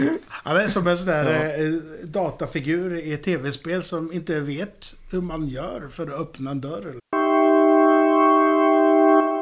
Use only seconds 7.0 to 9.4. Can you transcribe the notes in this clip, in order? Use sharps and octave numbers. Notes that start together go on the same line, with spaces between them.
D#4 G4 E5 G5 C6 C#6